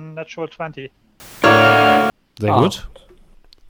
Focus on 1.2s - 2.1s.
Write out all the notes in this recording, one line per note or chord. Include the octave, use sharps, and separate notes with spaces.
A2 A#3 D4 F#4 C#5 D5 F6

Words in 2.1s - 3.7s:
Sehr Ah. gut.